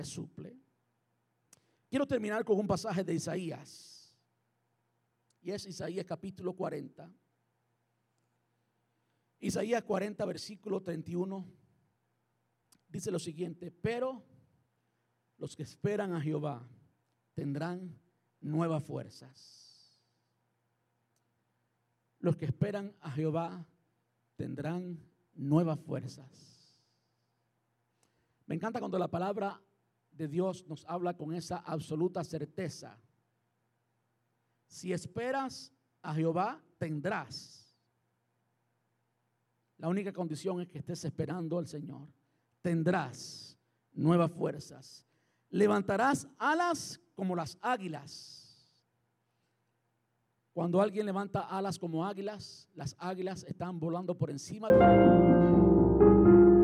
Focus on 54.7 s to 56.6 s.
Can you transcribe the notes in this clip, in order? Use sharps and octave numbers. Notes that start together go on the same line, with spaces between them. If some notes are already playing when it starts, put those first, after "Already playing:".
Already playing: C2 A#2 C5
C2 F5
F3
F3
C2
C2
C2 G#4
C2 F4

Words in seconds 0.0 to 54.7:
suple. Quiero terminar con un pasaje de Isaías. Y es Isaías capítulo 40. Isaías 40, versículo 31. Dice lo siguiente, pero los que esperan a Jehová tendrán nuevas fuerzas. Los que esperan a Jehová tendrán nuevas fuerzas. Me encanta cuando la palabra de Dios nos habla con esa absoluta certeza. Si esperas a Jehová, tendrás. La única condición es que estés esperando al Señor. Tendrás nuevas fuerzas levantarás alas como las águilas. Cuando alguien levanta alas como águilas, las águilas están volando por encima